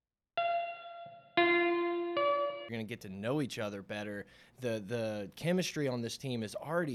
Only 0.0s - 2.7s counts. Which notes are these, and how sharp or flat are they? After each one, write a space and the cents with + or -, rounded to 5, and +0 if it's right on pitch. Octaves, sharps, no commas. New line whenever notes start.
F5 -30
F4 -20
D5 -40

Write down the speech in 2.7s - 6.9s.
going to get to know each other better. The the chemistry on this team is already